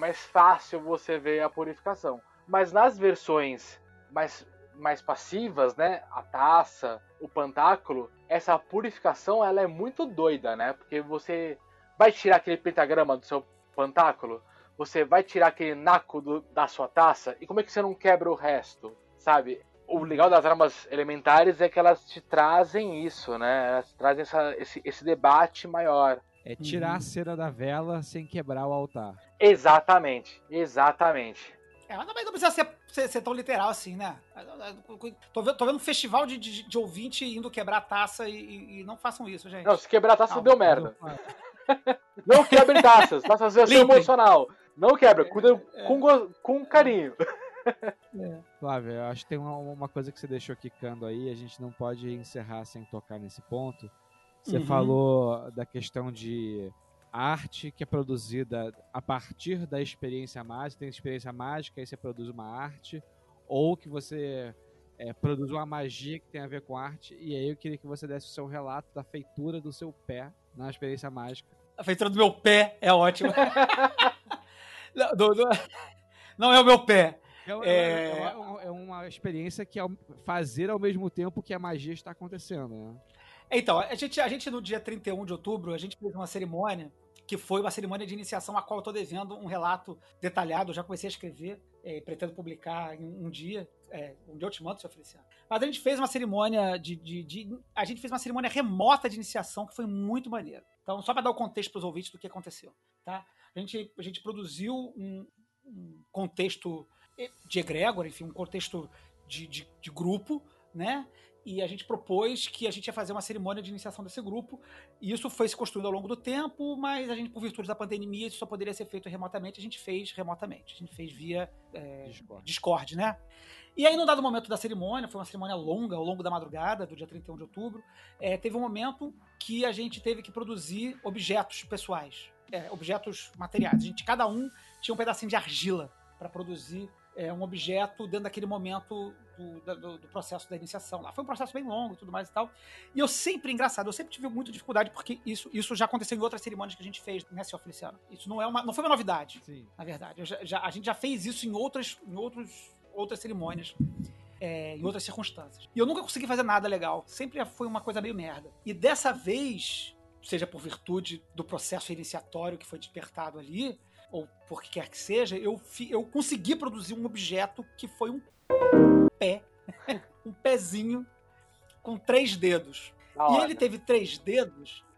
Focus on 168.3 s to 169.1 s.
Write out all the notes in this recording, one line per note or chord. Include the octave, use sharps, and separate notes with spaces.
C5
B4
D#2 D#3 G3 C4 D#4 A#4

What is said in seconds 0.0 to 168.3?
mais fácil você ver a purificação. Mas nas versões mais, mais passivas, né, a taça, o pantáculo, essa purificação ela é muito doida, né? Porque você vai tirar aquele pentagrama do seu pantáculo, você vai tirar aquele naco do- da sua taça, e como é que você não quebra o resto, sabe? O legal das armas elementares é que elas te trazem isso, né? Elas trazem essa- esse, esse debate maior. É tirar a cera da vela sem quebrar o altar. Exatamente, exatamente. É, mas também não precisa ser, ser- ser tão literal assim, né? Tô vendo, tô vendo um festival de, de, de ouvinte indo quebrar a taça e, e- e não façam isso, gente. Não, se quebrar a taça, Calma, deu merda. Eu- Não quebre taças, taças Limpem. emocional. Não quebra, cuida com, go- com carinho. Flávio, eu acho que tem uma, uma coisa que você deixou quicando aí, a gente não pode encerrar sem tocar nesse ponto. Você Uhum. falou da questão de arte que é produzida a partir da experiência mágica, tem experiência mágica, aí você produz uma arte, ou que você é, produz uma magia que tem a ver com arte, e aí eu queria que você desse o seu relato da feitura do seu pé na experiência mágica. A feitura do meu pé é ótima. não, do- do- não é o meu pé. É, É- é- é uma, é uma experiência que é fazer ao mesmo tempo que a magia está acontecendo, né? Então, a gente, a gente no dia 31 de outubro, a gente fez uma cerimônia que foi uma cerimônia de iniciação a qual eu tô devendo um relato detalhado, eu já comecei a escrever, é, pretendo publicar em um dia, é, um dia eu te mando, seu Feliciano. Mas a gente fez uma cerimônia de, de, de- a gente fez uma cerimônia remota de iniciação que foi muito maneiro. Então, só para dar o contexto para os ouvintes do que aconteceu, tá? A gente, a gente produziu um, um contexto de egrégora, enfim, um contexto de, de, de grupo, né? E a gente propôs que a gente ia fazer uma cerimônia de iniciação desse grupo. E isso foi se construindo ao longo do tempo, mas a gente, por virtude da pandemia, isso só poderia ser feito remotamente. A gente fez remotamente. A gente fez via é, Discord. Discord, né? E aí, num dado momento da cerimônia, foi uma cerimônia longa, ao longo da madrugada, do dia 31 de outubro, é, teve um momento que a gente teve que produzir objetos pessoais, é, objetos materiais. A gente, cada um tinha um pedacinho de argila para produzir é, um objeto dentro daquele momento do, do- do processo da iniciação. Lá foi um processo bem longo e tudo mais e tal. E eu sempre, engraçado, eu sempre tive muita dificuldade, porque isso, isso já aconteceu em outras cerimônias que a gente fez, né, senhor Feliciano? Isso não, é uma, não foi uma novidade Sim. na verdade. Já- já- a gente já fez isso em outras, em outros, outras cerimônias, é, em outras circunstâncias. E eu nunca consegui fazer nada legal. Sempre foi uma coisa meio merda. E dessa vez, seja por virtude do processo iniciatório que foi despertado ali, ou por que quer que seja, eu, eu consegui produzir um objeto que foi um